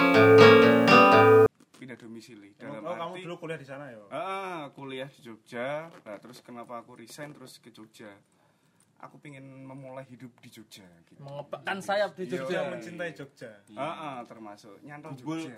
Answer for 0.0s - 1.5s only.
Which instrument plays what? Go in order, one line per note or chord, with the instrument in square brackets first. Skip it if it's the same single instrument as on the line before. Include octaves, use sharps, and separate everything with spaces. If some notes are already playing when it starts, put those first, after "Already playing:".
Already playing: [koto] F3 C#4
A2
F3 A#3 C#4
A#2
G3 B3
A2